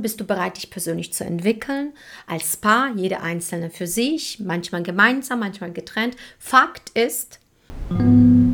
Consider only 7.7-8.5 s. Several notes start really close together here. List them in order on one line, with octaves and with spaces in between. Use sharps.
F3 G#2 B3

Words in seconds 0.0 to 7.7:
Bist du bereit, dich persönlich zu entwickeln? Als Paar, jeder Einzelne für sich, manchmal gemeinsam, manchmal getrennt. Fakt ist,